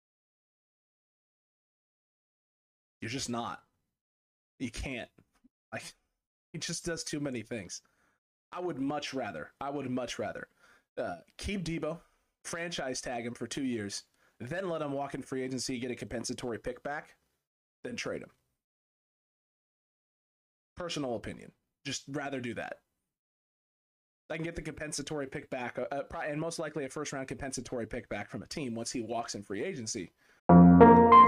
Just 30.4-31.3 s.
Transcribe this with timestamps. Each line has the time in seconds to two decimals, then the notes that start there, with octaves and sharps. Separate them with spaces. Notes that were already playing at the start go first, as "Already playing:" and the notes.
30.49 F2
30.81 A#3
31.12 C6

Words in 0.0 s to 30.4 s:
You're just not. You can't. Like, he just does too many things. I would much rather, I would much rather uh, keep Deebo, franchise tag him for two years, then let him walk in free agency, get a compensatory pick back, then trade him. Personal opinion. Just rather do that. I can get the compensatory pick back, uh, uh and most likely a first round compensatory pick back from a team once he walks in free agency,